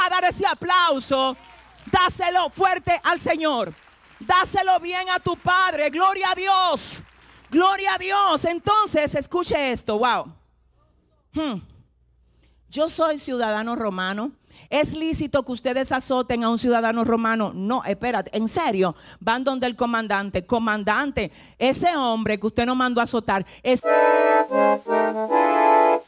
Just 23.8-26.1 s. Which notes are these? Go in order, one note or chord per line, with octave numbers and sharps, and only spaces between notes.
D4 D#4 A4 B4 E5
G#3 C#4 C5
A3 D#4 G4 A#4
A3
D4 E4 F4 G#4 A4 B4